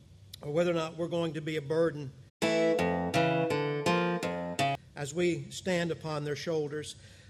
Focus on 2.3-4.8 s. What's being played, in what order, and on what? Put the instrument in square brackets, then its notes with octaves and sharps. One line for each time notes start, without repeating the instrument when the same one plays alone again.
[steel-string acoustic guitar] E3 A3 E4
F2
C#3 E3
D3
F3 A#3
F2
C#3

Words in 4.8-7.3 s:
as we stand upon their shoulders.